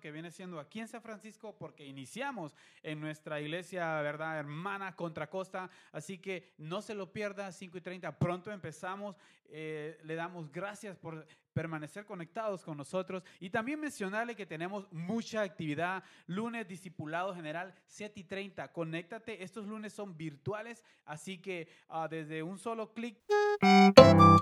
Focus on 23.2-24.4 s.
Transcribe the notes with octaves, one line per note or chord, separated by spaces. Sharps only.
G#4
G3 F#5
G2 E3 C4 E5
D6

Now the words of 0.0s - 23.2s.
que viene siendo aquí en San Francisco porque iniciamos en nuestra iglesia, ¿verdad? Hermana Contra Costa. Así que no se lo pierda, 5 y 30, pronto empezamos. Eh, le damos gracias por permanecer conectados con nosotros y también mencionarle que tenemos mucha actividad. Lunes Discipulado General 7 y 30. Conéctate, estos lunes son virtuales, así que ah, desde un solo clic